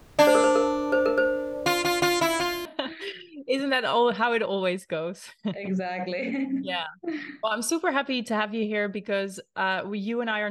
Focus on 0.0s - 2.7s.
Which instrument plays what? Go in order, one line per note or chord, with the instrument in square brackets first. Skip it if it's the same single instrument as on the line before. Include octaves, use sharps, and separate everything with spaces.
[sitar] D4 [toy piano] D5
[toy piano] C5
A#4
C5
A#4
C5
A#4
C5
[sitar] F4
F4
F4
E4
F4